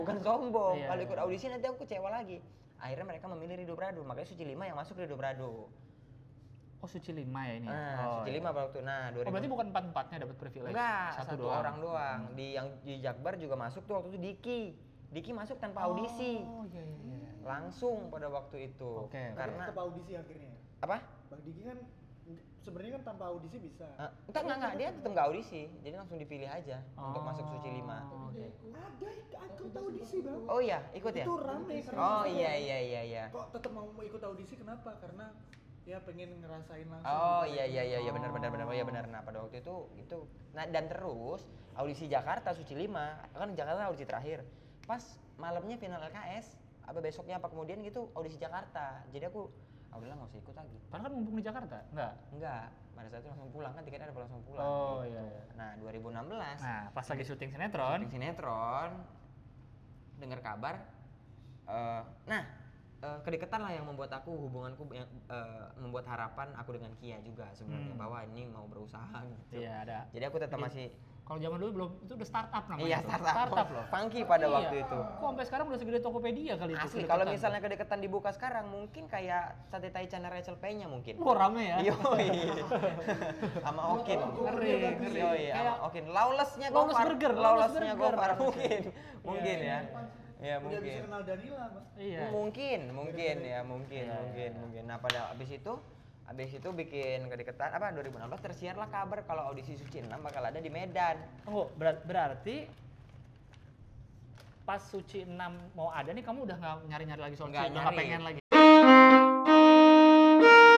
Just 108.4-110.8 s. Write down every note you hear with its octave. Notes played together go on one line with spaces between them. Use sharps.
D#4
C4
D#4
A#4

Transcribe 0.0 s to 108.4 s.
bukan sombong. Iya, Kalau iya. ikut audisi nanti aku kecewa lagi. Akhirnya mereka memilih Rido Brado, makanya Suci 5 yang masuk Rido Brado. Oh, Suci 5 ya ini. Nah, oh, Suci iya. 5 pada waktu. Nah, 2000 Oh, berarti bukan empat-empatnya dapat privilege. Enggak, satu, satu, doang. orang doang. Di yang di Jakbar juga masuk tuh waktu itu Diki. Diki masuk tanpa audisi. Oh, iya iya iya. Langsung pada waktu itu. Oke. Karena tetap audisi akhirnya. apa? Bang Diki kan sebenarnya kan tanpa audisi bisa. Eh, enggak, enggak, enggak, dia tetap enggak audisi. Jadi langsung dipilih aja untuk masuk Suci 5. Oh, Oke. Ada aku audisi bang. Oh iya, ikut ya? Itu rame karena Oh iya iya iya iya. Kok tetap mau mau ikut audisi kenapa? Karena ya pengen ngerasain langsung. Oh iya iya iya iya benar benar benar oh, iya Oh. benar. Nah pada waktu itu itu nah dan terus audisi Jakarta Suci 5 kan Jakarta audisi terakhir. Pas malamnya final LKS apa besoknya apa kemudian gitu audisi Jakarta. Jadi aku ah udahlah nggak usah ikut lagi. Padahal kan mumpung di Jakarta, enggak? Enggak, pada saat itu langsung pulang kan tiketnya ada langsung pulang. Oh, gitu. iya, iya. Nah 2016 Nah, pas lagi syuting sinetron. syuting sinetron dengar kabar eh, nah eh, kedekatan lah yang membuat aku hubunganku yang eh, membuat harapan aku dengan Kia juga sebenarnya Hmm. bahwa ini mau berusaha gitu. Iya, ada. Jadi aku tetap Jadi, masih Kalau zaman dulu belum itu udah startup namanya. iya startup, Startup loh. funky pada Iya. waktu itu. Kok sampai sekarang udah segede Tokopedia kali itu. Asli kalau tuh. misalnya kedekatan dibuka sekarang mungkin kayak sate taichan Rachel Penya mungkin. Wah, rame ya. Yoi. Sama Okin. Ngeri, ngeri. Yoi, sama Okin. Lawlessnya Lawless Gofar. Burger, Lawless Lawlessnya. Gofar mungkin. Mungkin Iya, ya. Ya Udah bisa mungkin. kenal Danila, Bang. Iya. Mungkin, mungkin ya, mungkin, Iya, mungkin, iya. mungkin. Nah, pada habis itu habis itu bikin kedekatan apa 2016 tersiarlah kabar kalau audisi Suci 6 bakal ada di Medan. Tunggu, berat- berarti pas Suci 6 mau ada nih kamu udah nggak nyari-nyari lagi soal Nggak Suci, udah nggak pengen lagi.